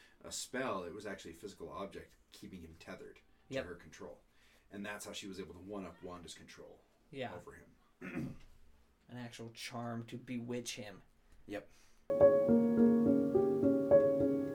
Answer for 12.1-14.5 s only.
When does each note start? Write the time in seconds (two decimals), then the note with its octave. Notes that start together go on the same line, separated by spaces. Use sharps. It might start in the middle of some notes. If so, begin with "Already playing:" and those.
Already playing: C#5
12.21 C#5
12.48 A#3
12.77 A#3
13.06 C#4
13.34 G4
13.63 C#4
13.91 C#5
14.20 C#4